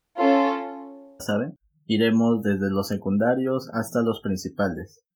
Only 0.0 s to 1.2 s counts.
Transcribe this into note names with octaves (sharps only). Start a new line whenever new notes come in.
C#4 F4 A4